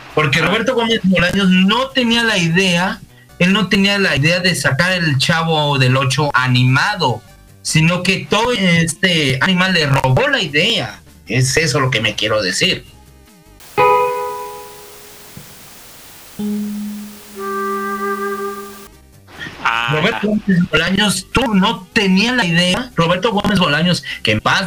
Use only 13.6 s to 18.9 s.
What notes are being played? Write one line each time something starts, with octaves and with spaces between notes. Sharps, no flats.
G#4 B4
G#3
G4